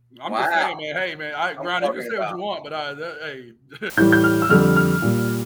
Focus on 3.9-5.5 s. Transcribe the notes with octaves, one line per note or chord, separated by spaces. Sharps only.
A2 E3 G3 G6
G6
F6
E6
F2 D3 G3 F6
F6
A#2 G3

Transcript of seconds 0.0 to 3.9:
I'm Wow. just saying, man. Hey, man. I, I'm Grind, you can say what you want, but uh, that, hey,